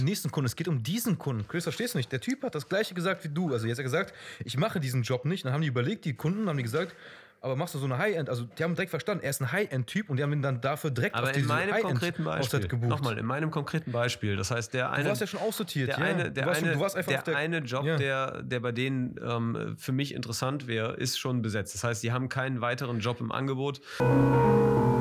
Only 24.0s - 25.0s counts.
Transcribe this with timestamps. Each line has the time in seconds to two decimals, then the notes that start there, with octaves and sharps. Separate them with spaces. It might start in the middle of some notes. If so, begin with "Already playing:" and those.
Already playing: C2 B2 A#4 B4
24.11 C#4
24.33 A#4
24.44 G#3
24.77 B2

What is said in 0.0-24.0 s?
den nächsten Kunden, es geht um diesen Kunden. Chris, verstehst du nicht? Der Typ hat das gleiche gesagt wie du. Also jetzt gesagt, ich mache diesen Job nicht. Dann haben die überlegt, die Kunden haben die gesagt, aber machst du so eine High-End, also die haben direkt verstanden, er ist ein High-End-Typ und die haben ihn dann dafür direkt Aber auf in diese meinem konkreten Beispiel, gebucht. nochmal, in meinem konkreten Beispiel, das heißt, der eine. du warst ja schon aussortiert, der ja. eine, der du, warst, eine, du warst einfach der, auf der eine Job, ja. der, der bei denen ähm, für mich interessant wäre, ist schon besetzt. Das heißt, sie haben keinen weiteren Job im Angebot,